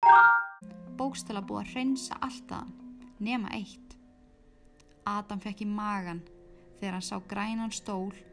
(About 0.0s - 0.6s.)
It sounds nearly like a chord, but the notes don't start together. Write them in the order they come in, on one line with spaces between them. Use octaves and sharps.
A#5 G5 G6 D6 F6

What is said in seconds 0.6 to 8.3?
Bókstala búið að hreinsa alltaðan, nema eitt. Adam fekk í magan þegar hann sá grænan stól